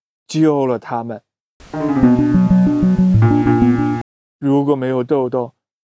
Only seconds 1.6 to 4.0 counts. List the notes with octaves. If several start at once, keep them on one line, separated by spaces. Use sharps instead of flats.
D#3
D3
C#3
C3
B2 B3
D4
F#3
F#3
D4
F#3
F#3
A2
A#2
D4
A#2 D4
B3
D4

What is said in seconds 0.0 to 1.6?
救了他们。